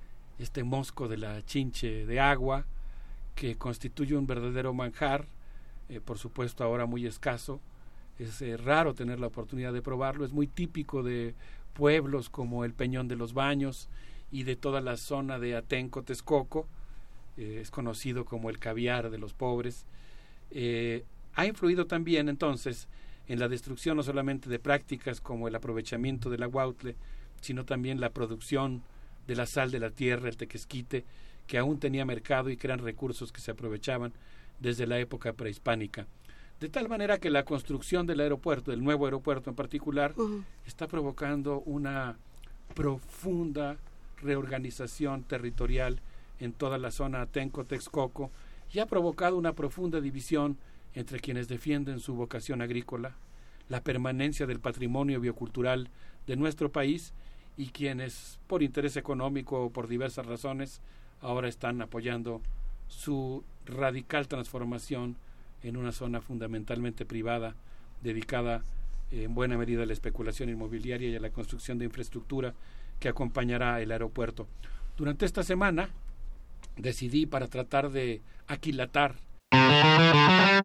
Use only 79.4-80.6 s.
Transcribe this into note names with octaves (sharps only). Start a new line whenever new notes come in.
C3
D3
D#3
E3
D3
F#3
G#3
G3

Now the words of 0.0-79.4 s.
este mosco de la chinche de agua, que constituye un verdadero manjar, eh, por supuesto ahora muy escaso, es eh, raro tener la oportunidad de probarlo, es muy típico de pueblos como el Peñón de los Baños y de toda la zona de Atenco, Texcoco, eh, es conocido como el caviar de los pobres. Eh, ha influido también entonces en la destrucción no solamente de prácticas como el aprovechamiento del aguautle, sino también la producción de la sal de la tierra, el tequesquite, que aún tenía mercado y que eran recursos que se aprovechaban desde la época prehispánica. De tal manera que la construcción del aeropuerto, del nuevo aeropuerto en particular, está provocando una profunda reorganización territorial en toda la zona Atenco-Texcoco y ha provocado una profunda división entre quienes defienden su vocación agrícola, la permanencia del patrimonio biocultural de nuestro país y quienes, por interés económico o por diversas razones, ahora están apoyando su radical transformación en una zona fundamentalmente privada, dedicada en buena medida a la especulación inmobiliaria y a la construcción de infraestructura que acompañará el aeropuerto. Durante esta semana decidí para tratar de aquilatar